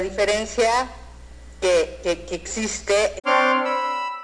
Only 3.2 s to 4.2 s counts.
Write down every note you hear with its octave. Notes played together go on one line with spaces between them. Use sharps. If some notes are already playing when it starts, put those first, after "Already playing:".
C4 D4 C#5 C6 D6 F6
B5 E6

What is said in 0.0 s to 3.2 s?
diferencia que, que- que existe